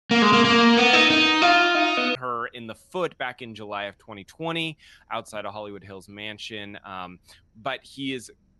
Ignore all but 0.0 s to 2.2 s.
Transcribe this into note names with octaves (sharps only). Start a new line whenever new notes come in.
A#3
G#3
A#3
A#3
B3
D#4
D#4
F4
D#4
B3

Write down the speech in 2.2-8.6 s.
her in the foot back in July of 2020 outside a Hollywood Hills mansion. Um, but he is